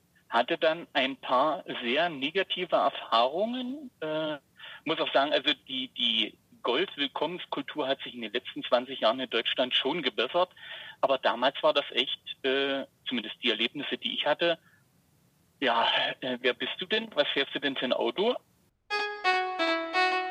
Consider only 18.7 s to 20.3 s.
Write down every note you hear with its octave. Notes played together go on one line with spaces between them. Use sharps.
G#4
F#4
E4
F#4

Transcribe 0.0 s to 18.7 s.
hatte dann ein paar sehr negative Erfahrungen. Äh, muss auch sagen, also die, die Golf-Willkommenskultur hat sich in den letzten 20 Jahren in Deutschland schon gebessert. Aber damals war das echt, äh, zumindest die Erlebnisse, die ich hatte, ja, äh, wer bist du denn? Was fährst du denn für ein Auto?